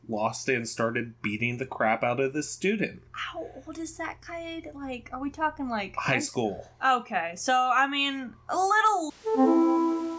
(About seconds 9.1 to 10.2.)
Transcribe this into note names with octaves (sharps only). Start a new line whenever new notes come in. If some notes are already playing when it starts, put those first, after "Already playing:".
A4
C4
E4